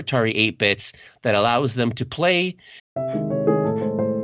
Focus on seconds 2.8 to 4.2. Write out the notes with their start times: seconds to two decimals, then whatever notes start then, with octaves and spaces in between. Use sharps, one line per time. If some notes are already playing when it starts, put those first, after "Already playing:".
2.96 C3 E5
3.13 D#3 G#3
3.30 C3 C#5
3.47 D#3 G#3 G#4
3.64 A2 A4
3.81 G#3 C5
3.98 A2 C5